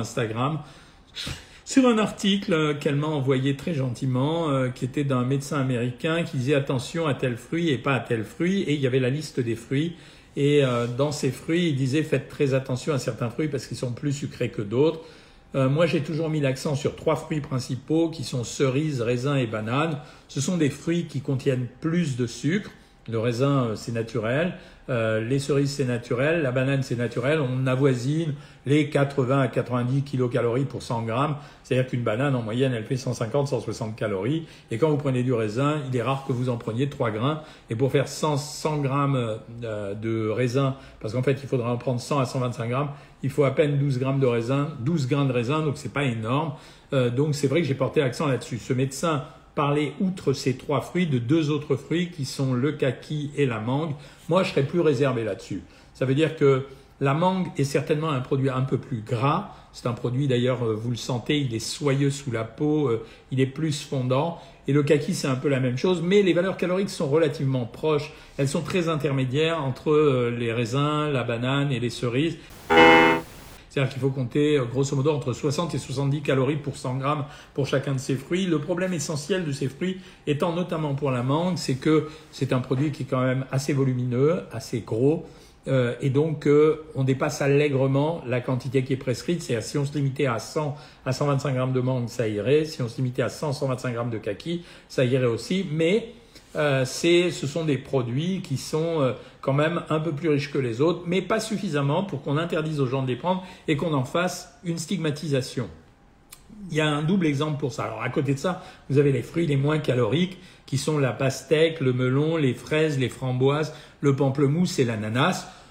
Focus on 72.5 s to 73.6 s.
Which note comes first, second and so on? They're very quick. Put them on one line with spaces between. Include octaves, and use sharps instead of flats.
E2 E3 C3